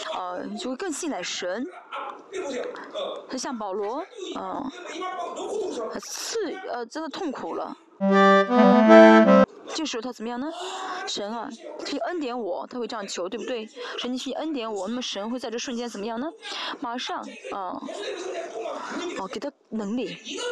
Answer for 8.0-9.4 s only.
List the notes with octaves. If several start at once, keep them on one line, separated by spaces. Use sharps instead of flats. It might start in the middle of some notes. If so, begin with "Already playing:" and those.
Already playing: G3
G4 D5
B3
A3
G3
A3
E4 A4 E5 G5
G3 C4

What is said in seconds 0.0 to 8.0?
呃，就会更信赖神。他像保罗，嗯，刺呃真的痛苦了。